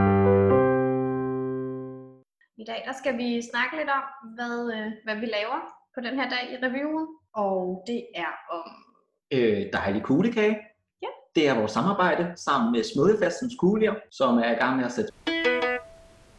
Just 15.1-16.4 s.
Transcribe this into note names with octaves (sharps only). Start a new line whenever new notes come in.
E4
B3
B3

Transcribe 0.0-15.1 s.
I dag der skal vi snakke lidt om, hvad, øh, hvad vi laver på den her dag i reviewen. Og det er om... øh, dejlig kuglekage. Det er vores samarbejde sammen med Smødefestens Kuglier, som er i gang med at sætte